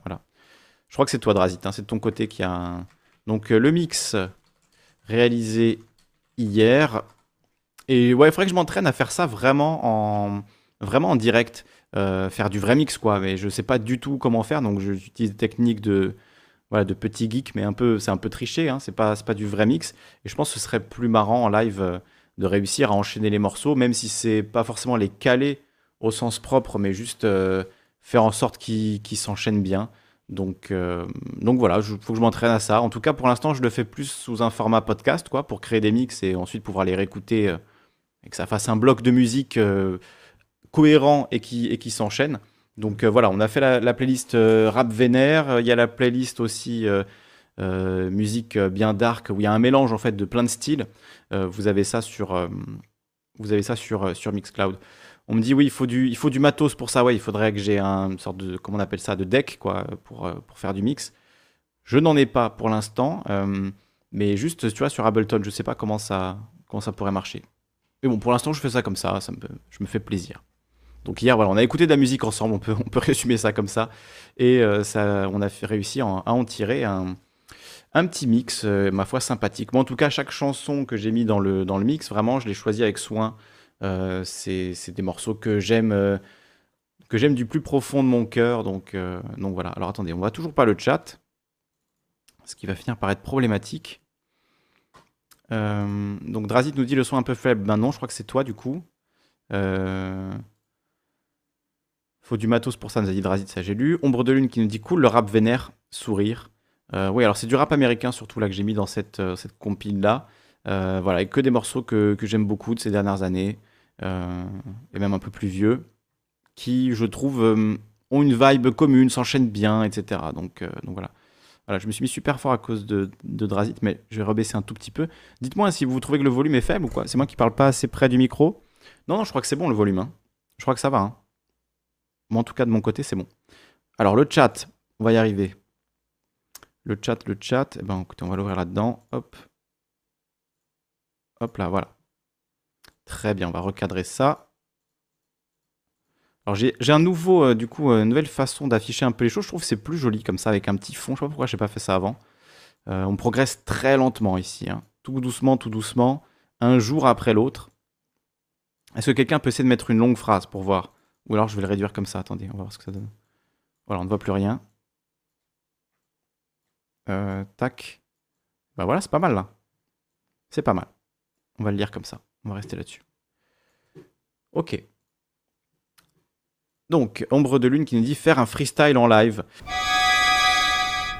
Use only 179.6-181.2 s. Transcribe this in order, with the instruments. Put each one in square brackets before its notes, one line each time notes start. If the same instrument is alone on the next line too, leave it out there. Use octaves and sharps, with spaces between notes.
[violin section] F#5 D6 D#6 G#6 B6